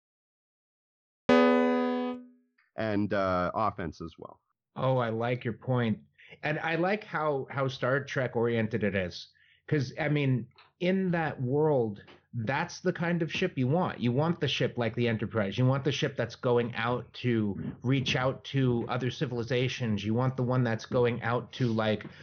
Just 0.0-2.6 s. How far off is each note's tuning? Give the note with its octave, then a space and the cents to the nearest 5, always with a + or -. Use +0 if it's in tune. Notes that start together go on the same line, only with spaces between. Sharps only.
B3 +10 G#4 +0 D5 -40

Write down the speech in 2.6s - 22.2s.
and uh, offense as well. Oh, I like your point, and I like how how Star Trek oriented it is. Because I mean, in that world, that's the kind of ship you want. You want the ship like the Enterprise. You want the ship that's going out to reach out to other civilizations. You want the one that's going out to like,